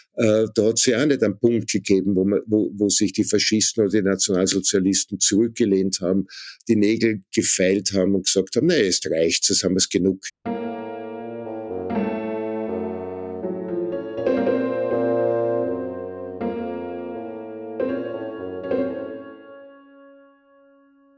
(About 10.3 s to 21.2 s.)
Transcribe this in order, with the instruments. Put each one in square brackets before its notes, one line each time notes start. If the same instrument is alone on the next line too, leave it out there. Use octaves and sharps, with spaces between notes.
[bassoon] A2 [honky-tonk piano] A#3
[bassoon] A#2
A2
F#2
[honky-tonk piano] A#3
[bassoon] A2 [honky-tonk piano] A3
[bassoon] F#2
[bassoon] A2 [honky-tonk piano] F#3
[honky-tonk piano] F3
C#4
[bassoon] A#2 [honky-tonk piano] C#4
[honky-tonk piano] C4
A#3
C4
[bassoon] A#2 [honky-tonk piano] C4
[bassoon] F#2
[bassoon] F2 [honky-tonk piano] A#3
[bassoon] F2
A2
[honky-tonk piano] C4
[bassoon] A#2 [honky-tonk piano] C#4
[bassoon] A2
F#2
[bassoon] F#2 [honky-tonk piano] C#4
[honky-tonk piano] C4
C#4
[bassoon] A2